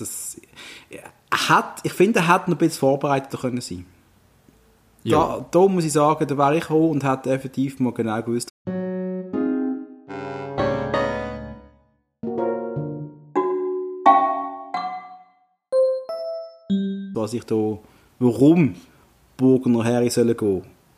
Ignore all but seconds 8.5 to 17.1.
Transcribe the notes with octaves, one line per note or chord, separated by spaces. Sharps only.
F#3
C4 D#4 F4 G#4
G2 C#3
C#2 A2 C3 G3 D4 C#5
B3 C#4 D#5 A#5
A#3 F#4
F4 A#4 C5 C#5
D3
D4 F#4
C#4 E5 F5 G5 A5 C#6
F#5 D6
C5
E5
G3